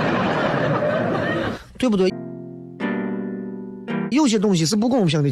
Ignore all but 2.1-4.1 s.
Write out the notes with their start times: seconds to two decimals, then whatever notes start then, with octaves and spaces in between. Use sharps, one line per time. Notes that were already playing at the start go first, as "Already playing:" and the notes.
Already playing: C3 F3 A#3
2.80 B2 G3 A#3 D4
3.88 E3 G3 A#3